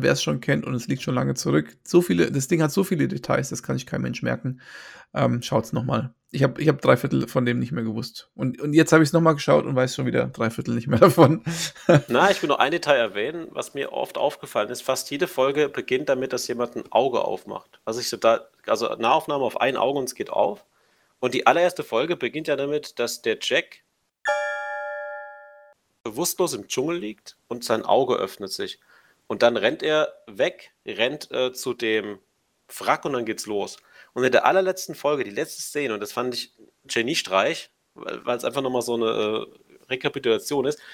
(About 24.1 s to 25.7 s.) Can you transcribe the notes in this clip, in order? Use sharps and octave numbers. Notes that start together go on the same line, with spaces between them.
D5 G#5 F6 G#6 A6